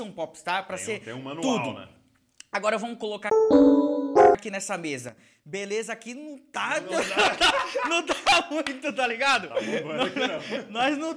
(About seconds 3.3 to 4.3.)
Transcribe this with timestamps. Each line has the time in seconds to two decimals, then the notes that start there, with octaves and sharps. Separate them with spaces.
3.31 A4
3.51 C#4 D4 B4
4.15 F4 G4 G#4 C5 F5 F#5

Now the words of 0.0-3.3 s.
um popstar, para ser. Tem um manual, tudo. né? Agora vamos colocar